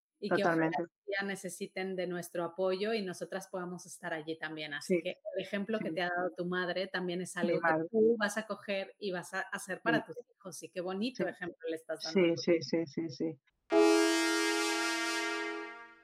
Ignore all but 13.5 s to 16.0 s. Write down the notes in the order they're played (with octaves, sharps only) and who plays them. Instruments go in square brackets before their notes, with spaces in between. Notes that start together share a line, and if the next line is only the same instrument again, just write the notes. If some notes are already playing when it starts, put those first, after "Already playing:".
[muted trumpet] A#3 [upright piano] E4 G#4